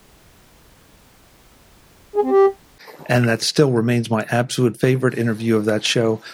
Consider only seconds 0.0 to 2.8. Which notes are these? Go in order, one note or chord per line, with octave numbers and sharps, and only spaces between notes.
G#4
C4
G4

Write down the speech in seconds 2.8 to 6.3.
and that still remains my absolute favorite interview of that show.